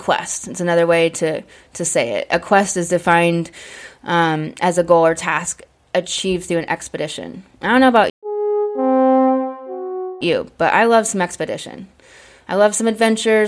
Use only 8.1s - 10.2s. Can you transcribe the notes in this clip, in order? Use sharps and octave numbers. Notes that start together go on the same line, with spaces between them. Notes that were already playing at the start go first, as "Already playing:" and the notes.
G#4
C4
F#4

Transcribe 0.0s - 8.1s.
quest. It's another way to, to say it. A quest is defined um, as a goal or task achieved through an expedition. I don't know about